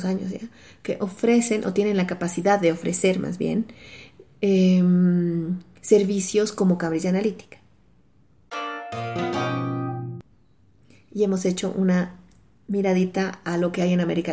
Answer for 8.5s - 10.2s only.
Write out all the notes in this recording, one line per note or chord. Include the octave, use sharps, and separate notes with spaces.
A#3 C#4 D4 F5 E6
A#2 F5 D#6
D#3 F3 B3 D#6
G#2 B2 B3 C#4 G4 D#5 G5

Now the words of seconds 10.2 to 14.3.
Y hemos hecho una miradita a lo que hay en América